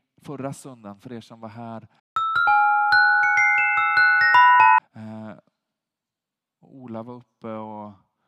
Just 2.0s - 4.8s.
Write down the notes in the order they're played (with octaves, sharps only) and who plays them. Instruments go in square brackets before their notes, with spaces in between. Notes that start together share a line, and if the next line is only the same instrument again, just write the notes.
[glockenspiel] E6
F6
G#5
F#6
C#7
C7
E7
E6
F#6
A#6
B5
A5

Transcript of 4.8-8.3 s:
Eh, Ola var uppe och,